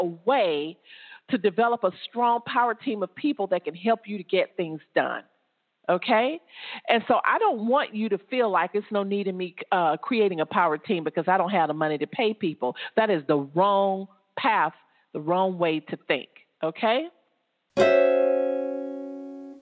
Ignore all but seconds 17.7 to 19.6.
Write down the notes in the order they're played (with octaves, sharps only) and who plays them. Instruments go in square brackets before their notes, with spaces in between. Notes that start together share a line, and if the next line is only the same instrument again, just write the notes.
[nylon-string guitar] C#4 F#4 C5 E5